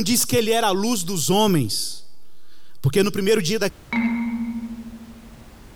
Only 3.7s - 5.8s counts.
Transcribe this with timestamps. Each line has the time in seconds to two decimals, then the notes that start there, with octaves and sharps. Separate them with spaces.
3.93 A3 A#3